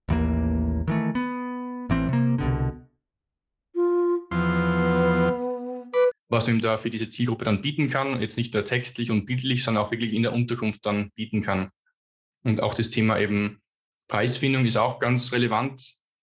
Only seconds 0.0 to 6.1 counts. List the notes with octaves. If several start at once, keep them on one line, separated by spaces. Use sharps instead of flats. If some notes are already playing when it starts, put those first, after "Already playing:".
A1 D#2 E3 A#3
D#3 E3 A3
B3
A1 E3 C4
C3 A#3
C2 B2 D3
F4
E2 F3 B3 C6
B4 B5 D6